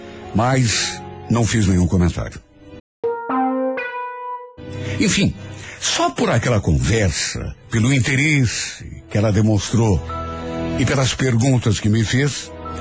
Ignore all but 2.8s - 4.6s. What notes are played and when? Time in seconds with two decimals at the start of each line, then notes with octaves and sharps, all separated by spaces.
3.04 A#4
3.29 C4
3.77 B4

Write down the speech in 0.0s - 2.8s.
mas não fiz nenhum comentário.